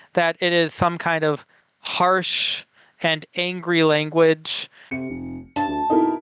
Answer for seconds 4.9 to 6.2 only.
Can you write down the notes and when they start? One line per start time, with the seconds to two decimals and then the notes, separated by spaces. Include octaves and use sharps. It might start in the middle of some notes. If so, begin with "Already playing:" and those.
4.91 C3 C#7
5.10 F1
5.56 G2 A5
5.67 D2
5.90 B2 D#4 E4 A#4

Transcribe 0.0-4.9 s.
that it is some kind of harsh and angry language.